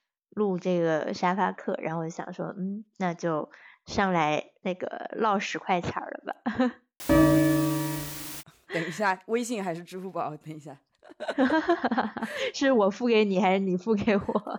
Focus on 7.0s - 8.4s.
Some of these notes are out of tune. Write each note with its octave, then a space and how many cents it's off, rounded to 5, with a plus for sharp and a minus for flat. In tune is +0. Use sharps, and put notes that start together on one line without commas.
D3 +0 D#4 +30 D5 -35